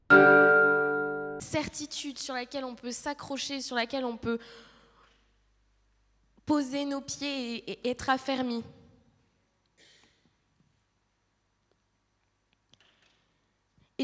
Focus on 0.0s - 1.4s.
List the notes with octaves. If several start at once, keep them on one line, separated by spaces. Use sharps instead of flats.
D3 G3 G4 F6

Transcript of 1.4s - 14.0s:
certitude sur laquelle on peut s'accrocher, sur laquelle on peut poser nos pieds et être affermis. Et